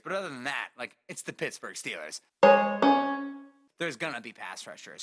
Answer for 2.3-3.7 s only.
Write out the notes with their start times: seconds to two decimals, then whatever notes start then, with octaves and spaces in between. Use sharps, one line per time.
2.43 G#3 C#5
2.82 C#4